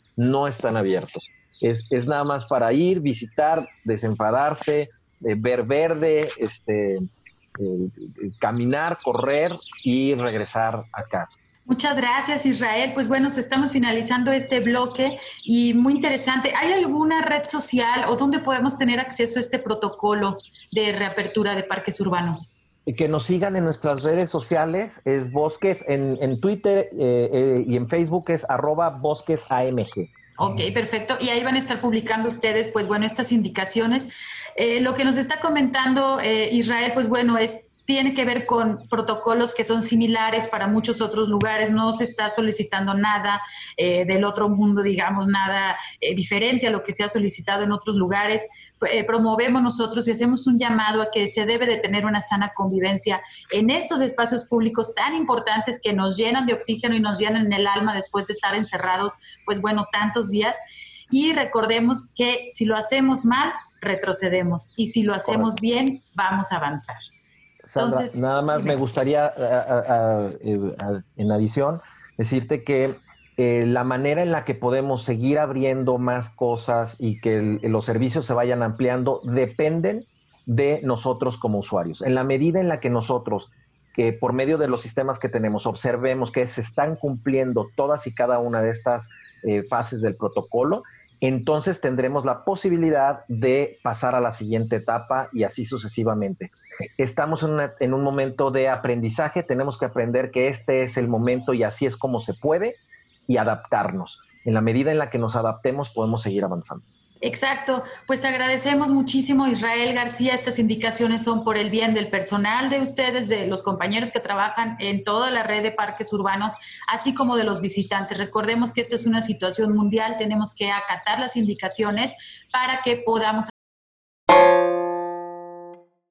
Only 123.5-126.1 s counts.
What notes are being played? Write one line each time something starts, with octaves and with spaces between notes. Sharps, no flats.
F3 C#5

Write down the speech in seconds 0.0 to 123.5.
no están abiertos es, nada más para ir, visitar, desenfadarse, eh, ver verde, este, eh, caminar, correr y regresar a casa. Muchas gracias, Israel. Pues bueno, estamos finalizando este bloque y muy interesante. ¿Hay alguna red social o dónde podemos tener acceso a este protocolo de reapertura de parques urbanos? Que nos sigan en nuestras redes sociales, es Bosques, en, Twitter eh, y en Facebook es arroba Bosques AMG. Ok, perfecto. Y ahí van a estar publicando ustedes, pues bueno, estas indicaciones. Eh, lo que nos está comentando eh, Israel, pues bueno, es tiene que ver con protocolos que son similares para muchos otros lugares, no se está solicitando nada eh, del otro mundo, digamos, nada eh, diferente a lo que se ha solicitado en otros lugares. Eh, promovemos nosotros y hacemos un llamado a que se debe de tener una sana convivencia en estos espacios públicos tan importantes que nos llenan de oxígeno y nos llenan el alma después de estar encerrados, pues bueno, tantos días. Y recordemos que si lo hacemos mal, retrocedemos y si lo hacemos bien, vamos a avanzar. Sandra, nada más me gustaría, en adición, decirte que eh, la manera en la que podemos seguir abriendo más cosas y que los servicios se vayan ampliando dependen de nosotros como usuarios. En la medida en la que nosotros, que por medio de los sistemas que tenemos, observemos que se están cumpliendo todas y cada una de estas eh, fases del protocolo, entonces tendremos la posibilidad de pasar a la siguiente etapa y así sucesivamente. Estamos en, un momento de aprendizaje, tenemos que aprender que este es el momento y así es como se puede y adaptarnos. En la medida en la que nos adaptemos podemos seguir avanzando. Exacto, pues agradecemos muchísimo Israel García. Estas indicaciones son por el bien del personal de ustedes, de los compañeros que trabajan en toda la red de parques urbanos, así como de los visitantes. Recordemos que esto es una situación mundial, tenemos que acatar las indicaciones para que podamos